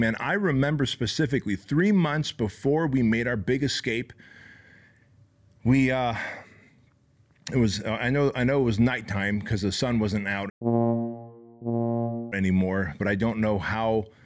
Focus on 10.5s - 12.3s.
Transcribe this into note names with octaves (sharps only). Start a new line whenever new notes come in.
A#2
A#2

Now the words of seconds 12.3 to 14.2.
anymore, but I don't know how